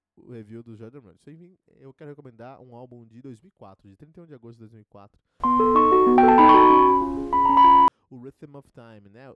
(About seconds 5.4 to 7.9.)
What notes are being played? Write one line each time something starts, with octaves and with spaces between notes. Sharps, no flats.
B3 C6
A4
D#4 C#6
F#4
B3
G5
A4 A5
D#4 B5
C#6
F#4
B5
C#4
C#4
F4
G#4
C#4 B5
C#4 A#5
B5
F4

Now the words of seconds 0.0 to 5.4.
o review do Jordan Rhodes. Enfim, eu quero recomendar um álbum de 2004, de 31 de agosto de 2004,